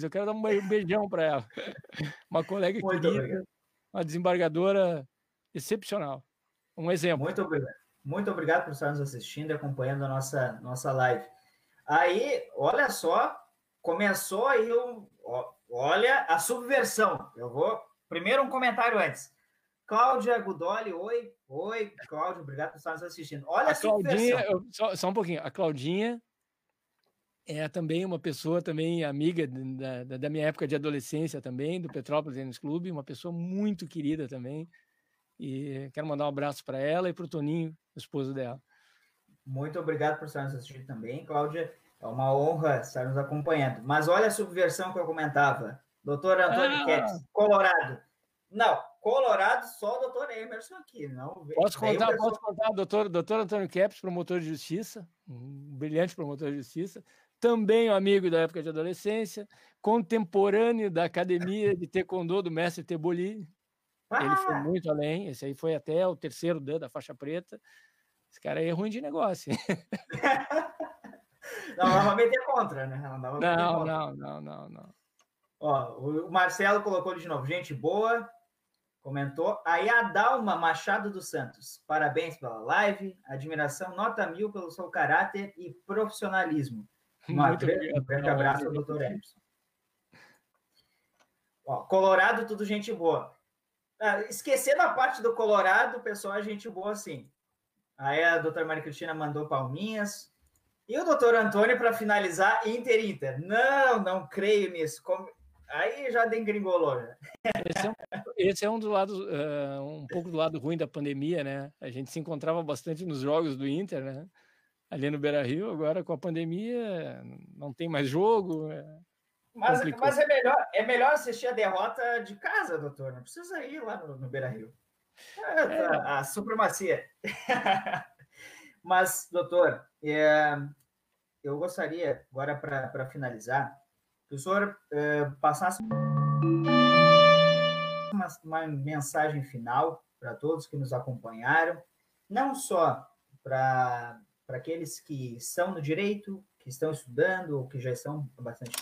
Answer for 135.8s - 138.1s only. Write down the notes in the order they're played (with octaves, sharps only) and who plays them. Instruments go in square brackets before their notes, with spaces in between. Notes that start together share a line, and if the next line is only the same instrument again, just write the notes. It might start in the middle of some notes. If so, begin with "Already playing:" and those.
Already playing: [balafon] A3
D3
D3
E4
[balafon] B3 [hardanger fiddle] D5
[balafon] E3